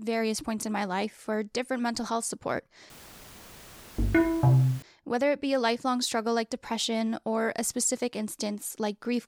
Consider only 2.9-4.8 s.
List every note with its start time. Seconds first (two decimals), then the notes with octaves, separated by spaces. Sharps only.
3.98 G1
4.15 E4
4.43 C3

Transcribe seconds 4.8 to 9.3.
whether it be a lifelong struggle like depression or a specific instance like grief